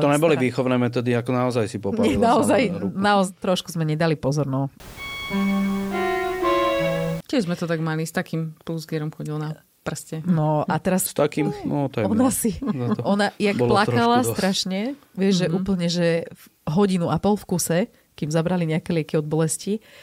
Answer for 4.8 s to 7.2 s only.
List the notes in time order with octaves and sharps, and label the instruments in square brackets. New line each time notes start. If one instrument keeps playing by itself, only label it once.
[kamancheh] C#6
[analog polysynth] G3
[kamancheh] F4 F#4
[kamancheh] E4 C#5 [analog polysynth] F4 C6 C#6
[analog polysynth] E3